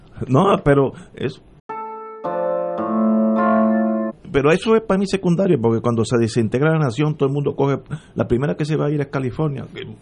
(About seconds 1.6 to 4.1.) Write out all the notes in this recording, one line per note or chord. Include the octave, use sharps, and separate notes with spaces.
A4
F3 D4
A2
A3 F4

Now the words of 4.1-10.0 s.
pero eso es para mí secundario, porque cuando se desintegra la nación, todo el mundo coge. La primera que se va a ir es California, que,